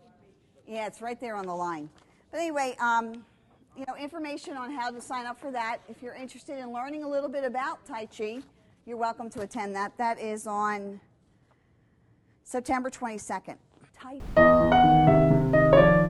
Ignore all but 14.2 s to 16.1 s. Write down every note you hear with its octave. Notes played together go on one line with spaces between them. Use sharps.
E2 D#5
E2
F#5
D#3
C3 E5
C3
D#3 D#5
C#5
F3 D5